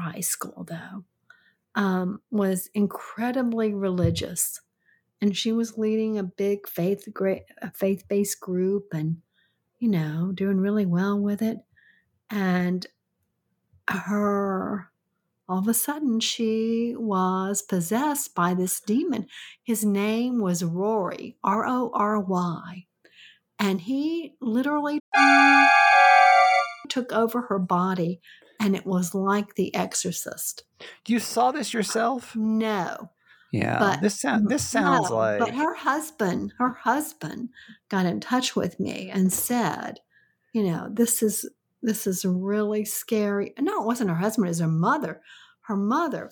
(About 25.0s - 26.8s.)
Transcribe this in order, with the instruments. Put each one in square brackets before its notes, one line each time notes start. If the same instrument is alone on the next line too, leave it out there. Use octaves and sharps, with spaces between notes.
[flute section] C#4 F#6 [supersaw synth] F5 D6 C#7 [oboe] G5 [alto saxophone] G#5
[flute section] C#5 E5 F#5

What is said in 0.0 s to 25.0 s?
high school, though. Um, was incredibly religious, and she was leading a big faith great a faith based group, and you know doing really well with it. And her all of a sudden she was possessed by this demon. His name was Rory, R O R Y. And he literally